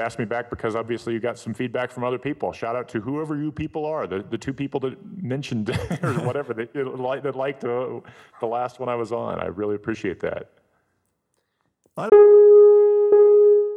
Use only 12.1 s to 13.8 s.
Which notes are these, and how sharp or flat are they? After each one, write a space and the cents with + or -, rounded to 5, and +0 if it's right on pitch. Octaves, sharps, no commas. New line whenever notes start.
G#4 -5
G#4 -5